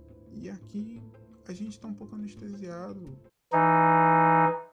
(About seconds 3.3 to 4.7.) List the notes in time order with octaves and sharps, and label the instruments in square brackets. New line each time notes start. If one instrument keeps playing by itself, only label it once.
[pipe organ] E3 D#4